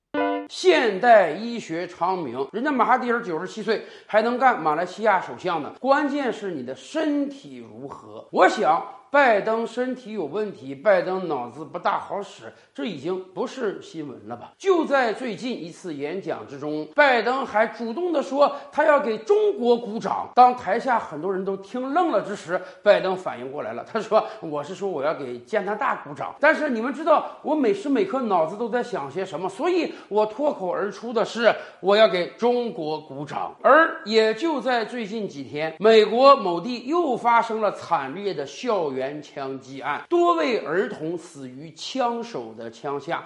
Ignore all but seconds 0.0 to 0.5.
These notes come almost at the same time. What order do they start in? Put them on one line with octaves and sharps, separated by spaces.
D4 B4 F5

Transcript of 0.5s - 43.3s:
现代医学昌明，人家马哈蒂尔九十七岁还能干马来西亚首相呢。关键是你的身体如何。我想拜登身体有问题，拜登脑子不大好使，这已经不是新闻了吧？就在最近一次演讲之中，拜登还主动的说他要给中国鼓掌。当台下很多人都听愣了之时，拜登反应过来了，他说：“我是说我要给加拿大鼓掌。”但是你们知道我每时每刻脑子都在想些什么，所以我脱口而出的是我要给中国鼓掌。而也就在最近几天，美国某地又发生了惨烈的校园原枪击案，多位儿童死于枪手的枪下。